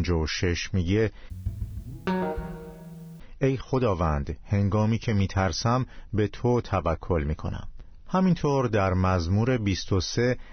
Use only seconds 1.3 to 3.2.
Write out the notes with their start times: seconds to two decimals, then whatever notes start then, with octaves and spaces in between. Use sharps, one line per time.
1.31 F#2
1.46 A2
1.61 A2
1.77 A2
1.91 E3
2.07 F#3
2.22 D#3
2.37 E3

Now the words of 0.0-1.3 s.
شش میگه